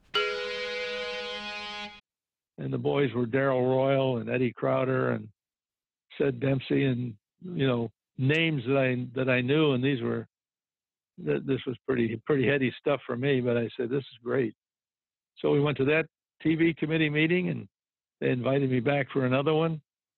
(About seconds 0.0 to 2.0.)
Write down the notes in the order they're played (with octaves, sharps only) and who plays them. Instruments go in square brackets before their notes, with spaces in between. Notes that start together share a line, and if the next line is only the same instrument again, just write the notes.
[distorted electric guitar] G#3 [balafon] G#4 [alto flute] B4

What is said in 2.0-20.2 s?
And the boys were Darrell Royal and Eddie Crowder and Ced Dempsey and, you know, names that I, that I knew. And these were, this was pretty, pretty heady stuff for me, but I said, this is great. So we went to that TV committee meeting and they invited me back for another one.